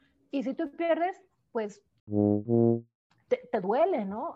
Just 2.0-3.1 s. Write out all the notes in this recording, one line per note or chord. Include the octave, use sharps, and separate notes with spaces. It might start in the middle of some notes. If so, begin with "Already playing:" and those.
G#2
A#2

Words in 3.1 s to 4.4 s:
te, duele, ¿no?